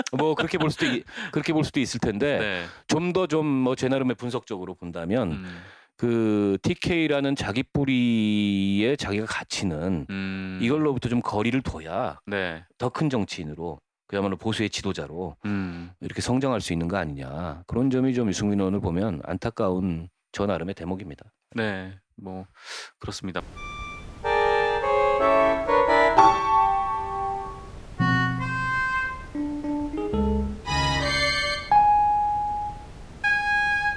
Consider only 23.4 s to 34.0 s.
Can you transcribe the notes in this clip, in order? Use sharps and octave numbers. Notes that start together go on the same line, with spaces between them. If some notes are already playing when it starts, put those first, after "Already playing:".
D6
G#4 A#4 D5 G5 A5
G#4 C5 C#5
C#4 E4 G4 A4 C#5 E5
D4 A#4 B4 C#5
D4 E4 A#4 D5 G#5 B5
G4 A5 C#6
B2 F3 C4 F#4
C5
D4
D4
D#4 G#4
C#2 G#3 A4
C#2 D#3 G#5 B5 A#6
D5 G6 C7 C#7
G#5
G#5